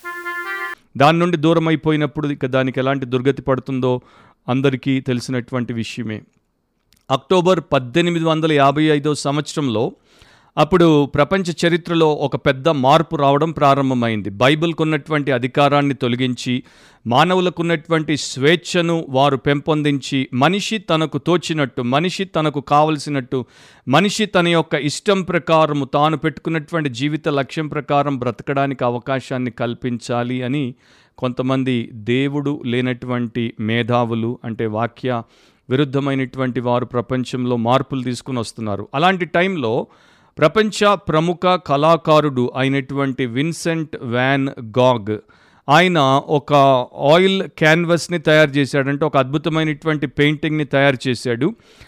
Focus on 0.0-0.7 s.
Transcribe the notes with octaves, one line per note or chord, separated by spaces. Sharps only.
F4
F4
G4
F4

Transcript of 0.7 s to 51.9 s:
దాని నుండి దూరం అయిపోయినప్పుడు ఇక దానికి ఎలాంటి దుర్గతి పడుతుందో అందరికీ తెలిసినటువంటి విషయమే. అక్టోబర్ పద్దెనిమిది వందల యాభై ఐదో సంవత్సరంలో అప్పుడు ప్రపంచ చరిత్రలో ఒక పెద్ద మార్పు రావడం ప్రారంభమైంది. బైబిల్కు ఉన్నటువంటి అధికారాన్ని తొలగించి మానవులకు ఉన్నటువంటి స్వేచ్ఛను వారు పెంపొందించి మనిషి తనకు తోచినట్టు మనిషి తనకు కావలసినట్టు మనిషి తన యొక్క ఇష్టం ప్రకారము తాను పెట్టుకున్నటువంటి జీవిత లక్ష్యం ప్రకారం బ్రతకడానికి అవకాశాన్ని కల్పించాలి అని కొంతమంది దేవుడు లేనటువంటి మేధావులు అంటే వాక్య విరుద్ధమైనటువంటి వారు ప్రపంచంలో మార్పులు తీసుకుని వస్తున్నారు. అలాంటి టైంలో ప్రపంచ ప్రముఖ కళాకారుడు అయినటువంటి విన్సెంట్ వ్యాన్ గాగ్. ఆయన ఒక ఆయిల్ క్యాన్వస్ని తయారు చేశాడంటే ఒక అద్భుతమైనటువంటి పెయింటింగ్ని తయారు చేశాడు.